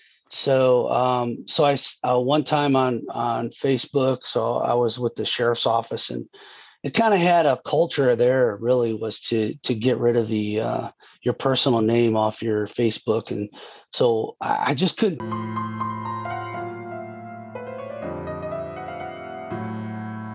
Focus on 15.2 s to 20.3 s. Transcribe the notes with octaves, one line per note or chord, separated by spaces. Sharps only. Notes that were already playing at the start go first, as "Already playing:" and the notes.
Already playing: A2 F3 B5
C6
C6
C6
A#5
F5
F#5
A#2 F#3 F5
E5
B4
C5
C#5
D5
F2 D3 G3 D#5
D#5
D#5
E5
F#5
F5
F#5
A2 F#3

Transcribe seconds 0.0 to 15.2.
So, um, so I uh, one time on on Facebook, so I was with the sheriff's office, and it kind of had a culture there. Really, was to to get rid of the uh, your personal name off your Facebook, and so I, I just couldn't